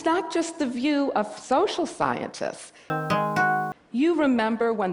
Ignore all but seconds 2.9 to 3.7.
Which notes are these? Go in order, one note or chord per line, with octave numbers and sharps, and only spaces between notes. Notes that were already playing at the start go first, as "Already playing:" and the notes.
Already playing: D#3 C4
G#3
F#4